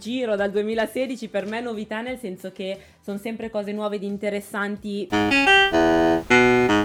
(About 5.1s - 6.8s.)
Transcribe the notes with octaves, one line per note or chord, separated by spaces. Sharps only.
G#2
C#4
G4
E2
B2
G#2